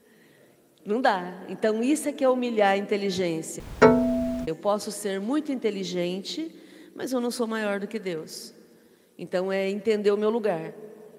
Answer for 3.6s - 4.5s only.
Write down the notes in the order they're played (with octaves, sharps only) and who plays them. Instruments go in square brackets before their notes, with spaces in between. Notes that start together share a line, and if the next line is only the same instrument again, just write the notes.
[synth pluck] B3 E5 [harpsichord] C#4 A4 A#4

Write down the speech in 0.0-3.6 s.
Não dá. Então, isso é que é humilhar a inteligência.